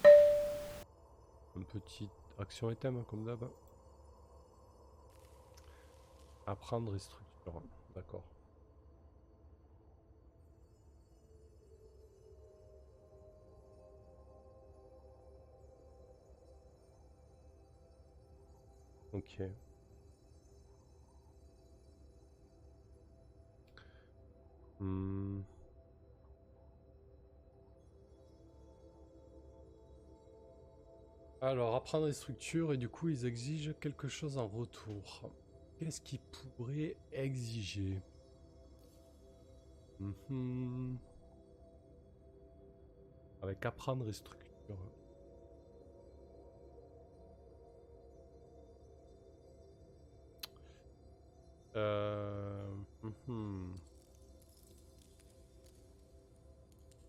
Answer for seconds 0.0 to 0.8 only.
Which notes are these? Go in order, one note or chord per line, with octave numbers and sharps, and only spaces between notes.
D5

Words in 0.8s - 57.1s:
un petit action et thème, comme d'hab. Apprendre et structure. D'accord. Ok. Hmm. Alors, apprendre les structures et du coup, ils exigent quelque chose en retour. Qu'est-ce qu'ils pourraient exiger? Mhm. Avec apprendre les structures. Euh... mhm.